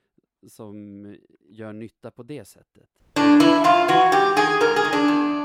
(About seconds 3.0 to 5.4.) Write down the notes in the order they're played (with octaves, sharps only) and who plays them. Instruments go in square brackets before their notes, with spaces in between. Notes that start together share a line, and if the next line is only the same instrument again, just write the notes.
[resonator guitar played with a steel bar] A2 D4
E3 E4
G2 F4
E3 F#4
G#2 G4
D#3 G#4
G#2 A#4
G#4
D#3
D4
E2